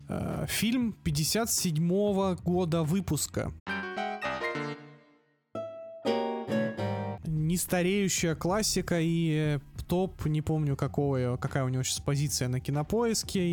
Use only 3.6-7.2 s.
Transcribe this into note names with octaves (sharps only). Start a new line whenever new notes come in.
F#2 G3 G6 D7
F#4
G#3 E5 F#5 G5
C2 D5 G#5 D#6 A#6 E7
F4 A#4 D#5 C6 A#6 C7
D3 A#3
E5
A#3 F#4 G4 A#4 C#5 D#5
B2 D3 E3 A3 B4 C#5
G#2 D#3 G3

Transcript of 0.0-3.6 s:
Э, Фильм 57 года выпуска.